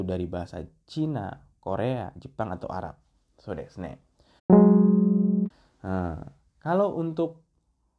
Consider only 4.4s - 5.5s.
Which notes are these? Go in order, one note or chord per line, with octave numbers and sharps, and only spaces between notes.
F#3 G#3